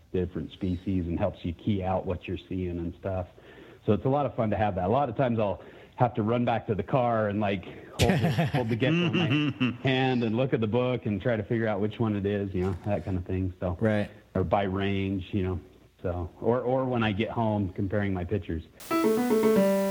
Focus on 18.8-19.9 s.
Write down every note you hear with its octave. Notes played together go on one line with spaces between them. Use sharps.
E4
A3
B3
A3
A3
G3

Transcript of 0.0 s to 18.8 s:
different species and helps you key out what you're seeing and stuff. So it's a lot of fun to have that. A lot of times I'll have to run back to the car and like hold the, hold the in my hand and look at the book and try to figure out which one it is, you know, that kind of thing. So Right. or by range, you know. So or or when I get home comparing my pictures.